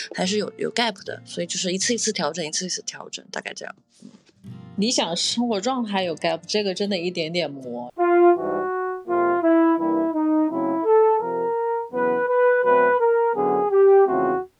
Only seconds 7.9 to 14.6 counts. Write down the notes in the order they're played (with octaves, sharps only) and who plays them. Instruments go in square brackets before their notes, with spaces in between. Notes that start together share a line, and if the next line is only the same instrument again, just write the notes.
[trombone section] F4
G#2 E3 G3 F#4
F2 C3 F3 A#3 F4
E4
G2 E3 G3 A#3 E4
D#4
C#3 F#3 A3 C4 E4
A4
F2 C3 F3 A#4
E2 C#3 F#3 B3 B4
B4
B2 F#3 A3 C4 B4
A#4
F#2 D3 F#3 B3 G#4
G4
E2 C#3 F3 A3 C4 F#4